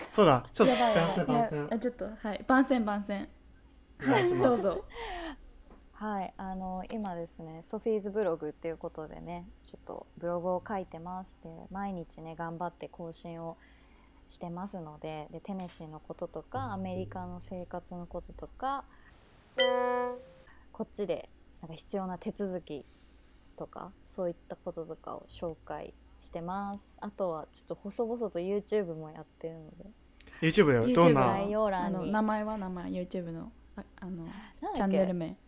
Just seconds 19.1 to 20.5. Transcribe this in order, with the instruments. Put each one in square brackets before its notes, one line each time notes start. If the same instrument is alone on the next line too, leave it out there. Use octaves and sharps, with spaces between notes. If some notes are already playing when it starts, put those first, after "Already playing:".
[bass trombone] B3 [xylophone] C5 B6 G7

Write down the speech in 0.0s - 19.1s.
そうだ。ちょっと番宣番宣あちょっとはい。番宣番宣。お願い どうぞ。はい、あの今ですねソフィーズブログっていうことでねちょっとブログを書いてます。で毎日ね頑張って更新をしてますのででテネシーのこととかアメリカの生活のこととか